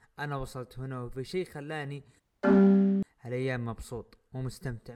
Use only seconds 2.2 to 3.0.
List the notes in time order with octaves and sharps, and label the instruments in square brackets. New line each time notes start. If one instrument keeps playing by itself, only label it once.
[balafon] G3 A#3 C4 G4 D5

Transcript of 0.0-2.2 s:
أنا وصلت هنا وفي شيء خلاني